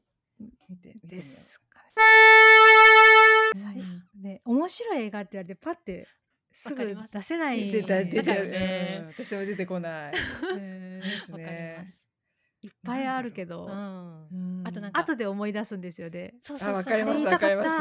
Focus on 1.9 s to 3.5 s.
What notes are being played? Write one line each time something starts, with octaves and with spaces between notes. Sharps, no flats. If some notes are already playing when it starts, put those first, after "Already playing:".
A4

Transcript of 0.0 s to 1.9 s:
見て見てみようですかね。